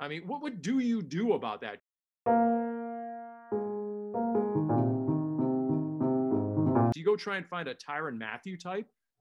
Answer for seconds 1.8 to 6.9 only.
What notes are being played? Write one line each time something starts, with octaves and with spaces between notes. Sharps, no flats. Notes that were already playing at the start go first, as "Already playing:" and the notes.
A#3
G#3
A#3
G#3
D#3
A#2
C3
D#3
C3
D#3
C3
G#2
D#3
C3
A#2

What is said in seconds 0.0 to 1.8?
I mean, what would do you do about that?